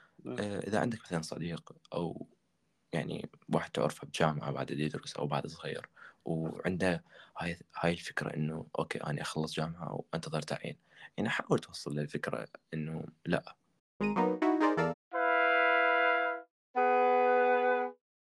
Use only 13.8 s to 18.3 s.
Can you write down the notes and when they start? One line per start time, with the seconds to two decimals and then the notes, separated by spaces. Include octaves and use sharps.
14.00 G#1 G#3 A#5 D#7
14.16 F#3 A#3 B3 D#4
14.42 D#4 E4 F#4
14.60 D#4 G#4 A#4 C5 D5
14.77 E2 A4 A#4 D5 F5 E6
15.13 E4 B4 F5
16.77 B3 G#4 B4